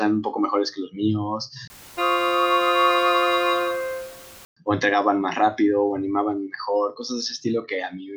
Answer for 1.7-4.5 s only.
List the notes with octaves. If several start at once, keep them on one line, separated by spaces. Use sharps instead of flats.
F4 C5 C#6 D#6